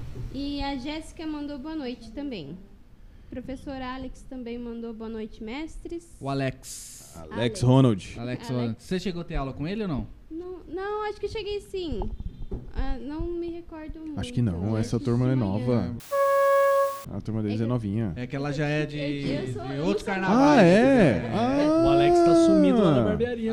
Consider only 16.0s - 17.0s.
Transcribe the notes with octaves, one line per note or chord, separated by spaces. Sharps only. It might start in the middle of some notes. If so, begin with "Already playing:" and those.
C#5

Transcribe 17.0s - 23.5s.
A turma deles É é novinha. É que ela já é de, de eu outros carnavais. Ah, é? entendeu? Ah. O Alex tá sumido lá na barbearia.